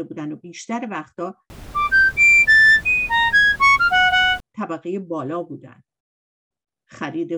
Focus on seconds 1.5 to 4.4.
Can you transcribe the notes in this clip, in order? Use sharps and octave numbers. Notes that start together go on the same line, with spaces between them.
D6
G6
D7
A6
D#7
A#5
G#6
C#6
F6
F#5
F#5